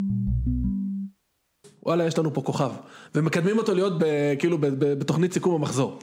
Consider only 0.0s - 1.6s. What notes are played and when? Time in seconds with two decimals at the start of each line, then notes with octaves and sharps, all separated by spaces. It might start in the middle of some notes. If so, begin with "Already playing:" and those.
Already playing: G3
0.09 A#2
0.27 B1
0.46 B3
0.64 G3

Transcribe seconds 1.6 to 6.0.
וואלה יש לנו פה כוכב, ומקדמים אותו להיות ב, כאילו ב, ב, בתוכנית סיכום המחזור.